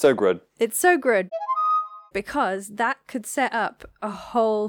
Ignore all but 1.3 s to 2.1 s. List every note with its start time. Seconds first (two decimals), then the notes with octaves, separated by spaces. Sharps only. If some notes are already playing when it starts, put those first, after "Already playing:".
1.32 E5
1.40 G#5
1.48 C6
1.55 D#6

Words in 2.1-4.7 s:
because that could set up a whole